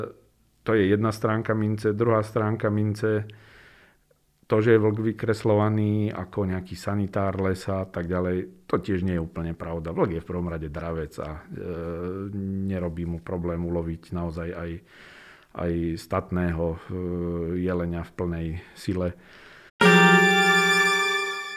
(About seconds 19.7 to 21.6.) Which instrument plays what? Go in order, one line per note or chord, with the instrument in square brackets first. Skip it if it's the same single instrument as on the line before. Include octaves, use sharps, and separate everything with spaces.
[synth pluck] F3 F#3 [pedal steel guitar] G4 A#4 [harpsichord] G#4 [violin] D6 A6